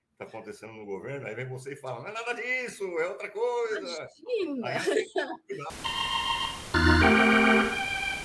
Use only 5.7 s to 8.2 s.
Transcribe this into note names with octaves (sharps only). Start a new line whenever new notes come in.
A#5 C6
E2 D#4 F4 F6 F#6 A6
A3 C4 G4 A#4 F#5 G5
G5